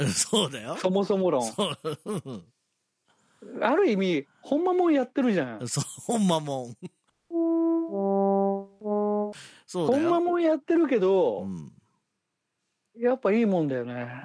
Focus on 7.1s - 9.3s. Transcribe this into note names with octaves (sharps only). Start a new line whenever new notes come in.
E4
G3
G#3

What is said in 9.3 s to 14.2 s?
そうだよ。ほんまもんやってるけどう、ん。やっぱいいもんだよね。